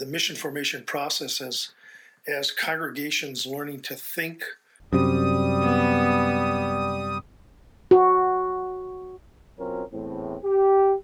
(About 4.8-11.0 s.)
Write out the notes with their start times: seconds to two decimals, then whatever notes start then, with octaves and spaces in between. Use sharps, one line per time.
4.93 F#2 C3 G3 D#6
5.63 B3
7.91 F#4
9.59 B2 F#3 C4 C#4 F4 A#4
9.92 E2 A2 C4
10.44 G4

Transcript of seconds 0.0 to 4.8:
the mission formation process as as congregations learning to think,